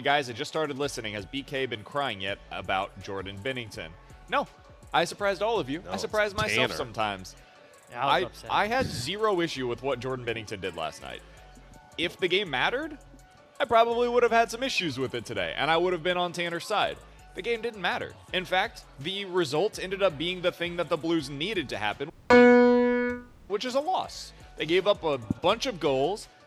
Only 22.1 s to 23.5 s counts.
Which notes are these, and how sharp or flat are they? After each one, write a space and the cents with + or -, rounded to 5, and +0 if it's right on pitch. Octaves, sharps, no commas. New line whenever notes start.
B3 -20